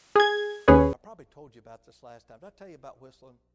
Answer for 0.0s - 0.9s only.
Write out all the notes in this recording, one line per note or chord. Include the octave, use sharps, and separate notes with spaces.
G#4 G#6
D#2 C#4 G#4 B4 C#5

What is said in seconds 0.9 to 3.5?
I probably told you about this last time. Did I tell you about whistling?